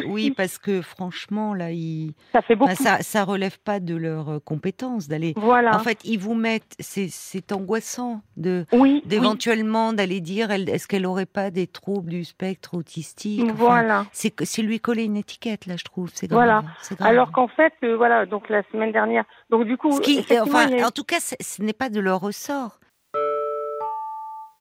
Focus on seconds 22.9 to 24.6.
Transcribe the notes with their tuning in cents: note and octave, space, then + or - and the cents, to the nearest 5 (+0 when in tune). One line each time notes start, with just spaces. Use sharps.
A4 +0 D5 +0 E6 +0
A5 +0 D6 +0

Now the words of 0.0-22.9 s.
Pas oui, parce que franchement, là, il... ça fait beaucoup. ça, ça relève pas de leurs euh, compétences d'aller. Voilà. En fait, ils vous mettent, c'est, c'est angoissant de, oui, d'éventuellement d'aller dire, est-ce qu'elle aurait pas des troubles du spectre autistique? Enfin, Voilà. C'est, c'est lui coller une étiquette là, je trouve. C'est. Voilà. C'est grave. Alors qu'en fait, euh, voilà, donc la semaine dernière, donc du coup, qui, effectivement, enfin, a- en tout cas, ce n'est pas de leur ressort.